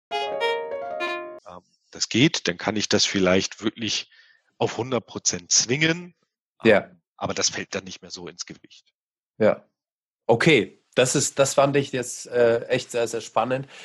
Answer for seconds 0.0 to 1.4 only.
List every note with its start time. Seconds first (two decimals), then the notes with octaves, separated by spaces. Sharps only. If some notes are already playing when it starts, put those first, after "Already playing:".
0.11 G#4 F5
0.22 C#5
0.27 D#5
0.32 C#5
0.41 A#4
0.71 C#5
0.81 F5
0.90 D#5
1.00 F4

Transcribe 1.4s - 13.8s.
Ähm, das geht, dann kann ich das vielleicht wirklich auf 100 Prozent zwingen. Ja. Aber das fällt dann nicht mehr so ins Gewicht. Ja. Okay. Das ist, das fand ich jetzt äh, echt sehr, sehr spannend,